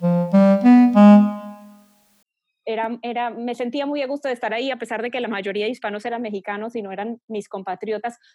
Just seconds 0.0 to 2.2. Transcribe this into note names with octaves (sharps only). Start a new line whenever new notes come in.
F3
G3
B3
G#3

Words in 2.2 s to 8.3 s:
era, era, me sentía muy a gusto de estar ahí, a pesar de que la mayoría de hispanos eran mexicanos y no eran mis compatriotas,